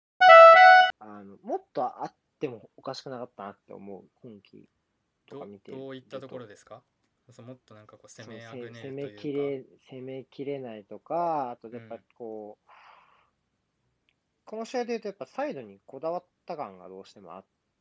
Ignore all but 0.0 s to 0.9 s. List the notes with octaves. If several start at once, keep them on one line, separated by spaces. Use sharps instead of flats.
F#5
E5
F#5